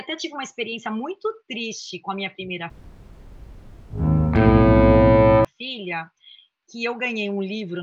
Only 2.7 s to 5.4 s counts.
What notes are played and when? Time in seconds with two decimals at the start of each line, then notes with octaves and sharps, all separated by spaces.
3.94 G#1 D#2
4.36 B1 F2 A2